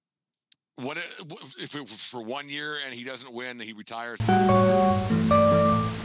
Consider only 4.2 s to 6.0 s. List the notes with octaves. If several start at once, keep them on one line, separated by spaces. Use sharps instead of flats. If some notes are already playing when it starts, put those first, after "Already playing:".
Already playing: A2
G3 F#4 F#5
A2 C#5 C#6
G3
G2
E3 A3
G2 D5 D6
E3 A3
A2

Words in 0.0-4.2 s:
What if it for one year and he doesn't win, he retires?